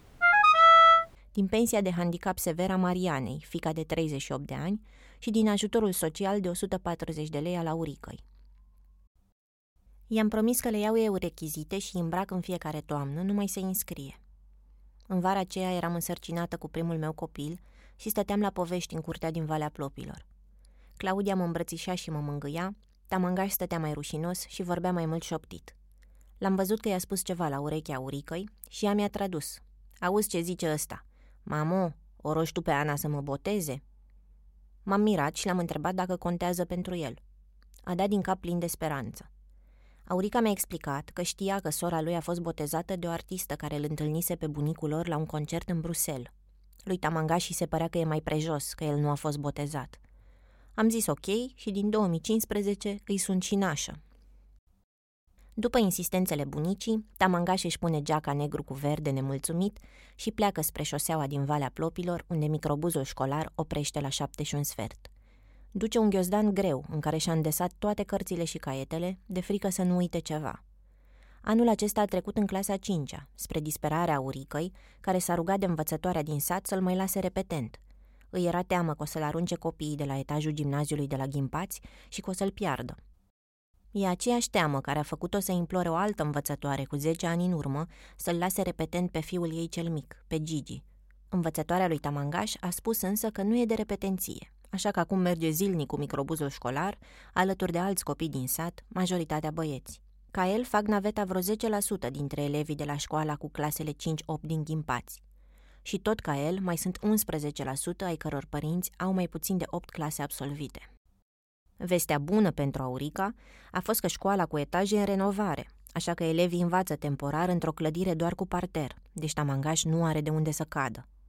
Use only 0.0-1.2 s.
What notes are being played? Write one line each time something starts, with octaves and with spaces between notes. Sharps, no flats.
F5
G#5
D#6
E5